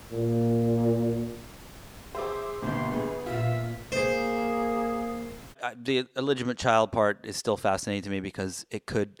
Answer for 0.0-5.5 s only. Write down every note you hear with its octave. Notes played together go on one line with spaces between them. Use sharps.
A#2
G#4 C5 E5 D6
G1 B2 A#3 G4 C6
B3 G#4
A#2 F4 E5
A#3 G#4 C5